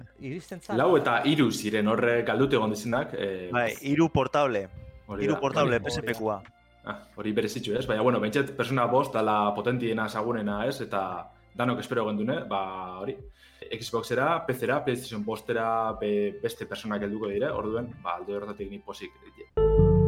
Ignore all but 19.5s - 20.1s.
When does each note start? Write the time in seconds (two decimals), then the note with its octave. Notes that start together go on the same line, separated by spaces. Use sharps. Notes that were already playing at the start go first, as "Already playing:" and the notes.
19.57 G#1 A4
19.78 F#2 D3 F3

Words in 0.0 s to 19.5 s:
iristen zen. Lau eta hiru ziren horre galdute egon dizinak. Eh, Bai, iru portable. hori Iru da. portable. PSP-koa. Ah, hori berezitxu ez, baina, bueno, bentsat persona bost dala potentiena zagunena ez, eta danok espero gendune, ba, hori. Xboxera, PC-era, PlayStation bostera be, beste personak helduko dire, orduen, ba, alde horretatik ni posik.